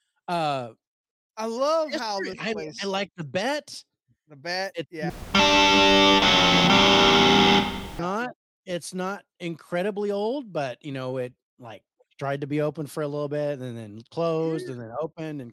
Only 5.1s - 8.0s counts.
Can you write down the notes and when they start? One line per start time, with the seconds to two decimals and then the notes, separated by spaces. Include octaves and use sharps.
5.35 G3 D4
6.22 F2 F#3
6.70 E2 G3